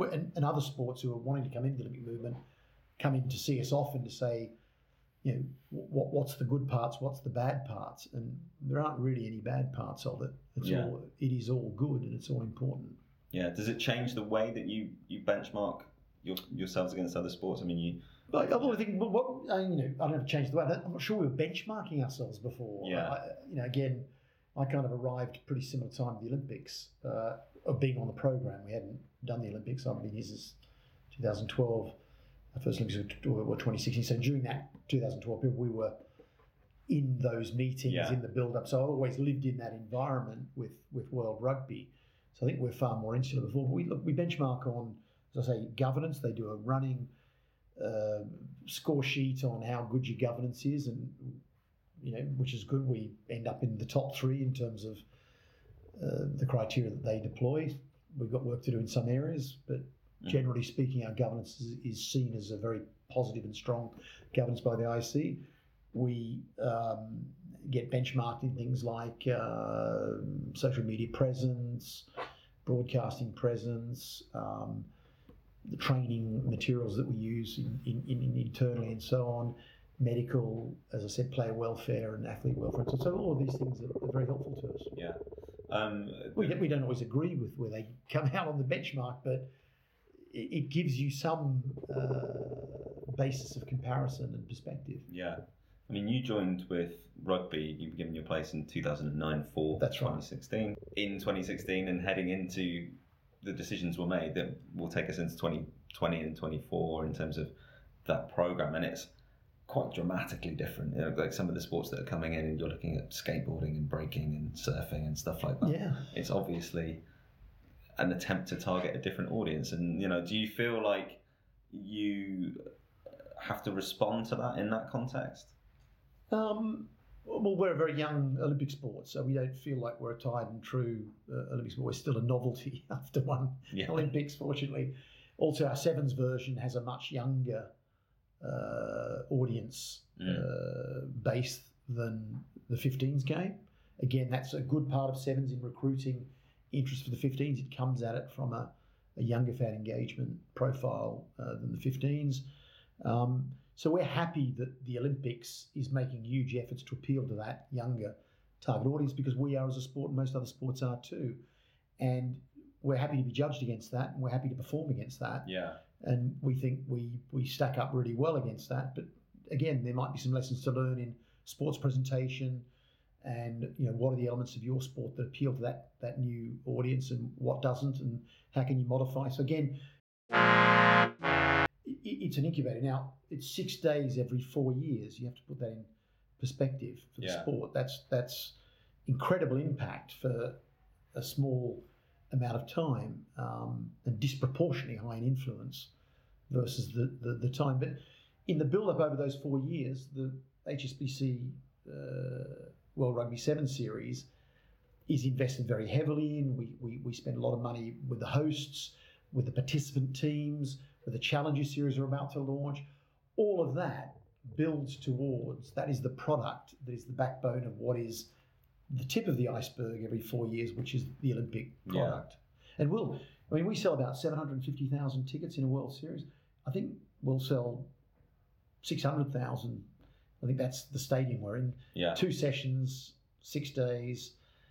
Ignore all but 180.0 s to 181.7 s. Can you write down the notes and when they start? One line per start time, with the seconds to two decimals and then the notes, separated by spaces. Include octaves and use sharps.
180.32 A#2 F3 G#3
181.21 E2 C#3 E3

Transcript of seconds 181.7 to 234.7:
i- it's an incubator. Now it's six days every four years. You have to put that in perspective for the Yeah. sport. That's that's incredible impact for a small amount of time um, and disproportionately high in influence versus the, the, the time but in the build up over those four years the HSBC uh, World Rugby 7 series is invested very heavily in. We, we, we spend a lot of money with the hosts, with the participant teams, with the Challenger series we're about to launch. All of that builds towards that is the product that is the backbone of what is the tip of the iceberg every four years, which is the Olympic Yeah. product. And we'll, I mean, we sell about 750,000 tickets in a World Series. I think we'll sell 600,000. I think that's the stadium we're in Yeah. two sessions, six days.